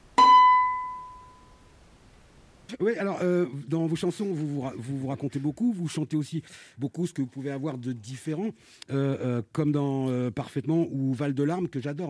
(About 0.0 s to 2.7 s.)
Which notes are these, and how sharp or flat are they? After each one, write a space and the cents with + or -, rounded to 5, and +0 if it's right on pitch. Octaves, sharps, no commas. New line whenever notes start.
B5 +25